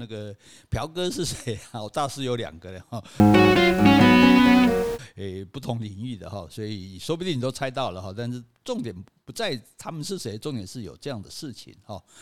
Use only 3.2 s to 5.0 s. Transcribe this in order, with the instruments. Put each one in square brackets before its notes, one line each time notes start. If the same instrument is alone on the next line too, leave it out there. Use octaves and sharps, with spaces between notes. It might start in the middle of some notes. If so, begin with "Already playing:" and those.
Already playing: [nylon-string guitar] G#2
[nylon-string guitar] F#3 [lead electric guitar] F#4
[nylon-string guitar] F#3 [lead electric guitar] F4
[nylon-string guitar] G#2
[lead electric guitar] C#4
[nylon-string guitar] F#3 [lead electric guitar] B3
[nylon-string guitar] C#4
F#3
A#3